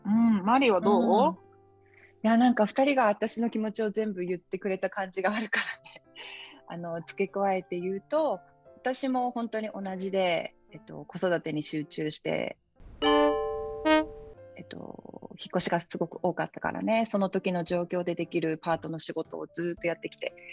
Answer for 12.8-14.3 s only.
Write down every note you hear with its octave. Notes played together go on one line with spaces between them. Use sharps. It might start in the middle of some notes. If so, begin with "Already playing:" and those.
D4 A4 D5 G5 C6
D#4